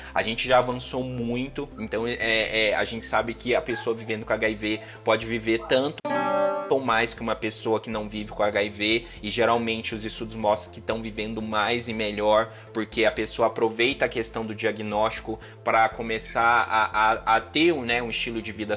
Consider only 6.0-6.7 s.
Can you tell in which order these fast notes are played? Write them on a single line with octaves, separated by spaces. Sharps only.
D4 C#4 G3